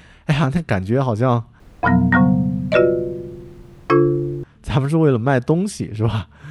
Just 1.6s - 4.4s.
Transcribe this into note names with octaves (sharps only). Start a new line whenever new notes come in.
F2 B2 F3 F#3 B3
C#3 F#3 G3 B3
F4 F#4 B4 D5 D#5
C#3 D4 F4 A4